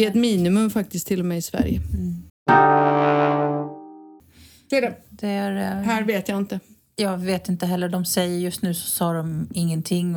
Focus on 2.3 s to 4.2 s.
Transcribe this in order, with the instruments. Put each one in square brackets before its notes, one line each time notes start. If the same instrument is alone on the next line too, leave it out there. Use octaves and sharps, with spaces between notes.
[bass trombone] D3 [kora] G3 D#4 F#4